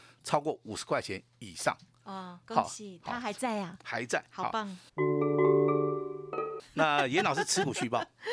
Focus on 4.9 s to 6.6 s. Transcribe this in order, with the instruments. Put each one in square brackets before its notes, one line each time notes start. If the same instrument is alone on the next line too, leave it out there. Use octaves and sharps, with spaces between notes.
[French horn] D3 [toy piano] F#4
[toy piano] G#4
F#4
G4
G#4
A#4
A4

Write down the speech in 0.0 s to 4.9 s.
超过五十块钱以上。哦，恭喜，他还在呀，还在，好棒。